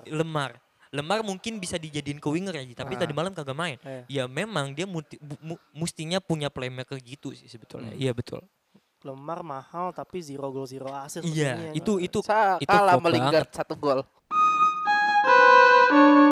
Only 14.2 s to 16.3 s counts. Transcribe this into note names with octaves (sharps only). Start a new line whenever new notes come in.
D#6
G#5
B4 C5
D4 C#5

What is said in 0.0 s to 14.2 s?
Lemar. Lemar mungkin bisa dijadiin ke winger ya, tapi Ah. tadi malam kagak main. Iya. Ya memang dia muti- bu- mu- mustinya punya playmaker gitu sih sebetulnya. Hmm. Iya betul. Lemar mahal tapi zero goal zero assist. Iya, itu itu Sa- itu kalah melingkar satu gol.